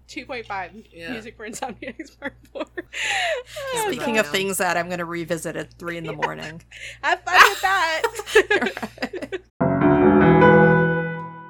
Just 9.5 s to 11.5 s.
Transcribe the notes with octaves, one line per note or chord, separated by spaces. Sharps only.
F#1
D2
E1
E3
E1 B4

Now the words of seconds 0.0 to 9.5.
Two point five. Yeah. Music for Insomniacs Part Four. Speaking of things that I'm going to revisit at 3 in the morning. Have fun with that.